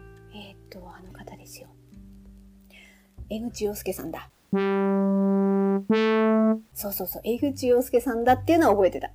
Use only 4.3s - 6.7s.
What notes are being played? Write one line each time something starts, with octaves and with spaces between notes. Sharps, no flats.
G3
A3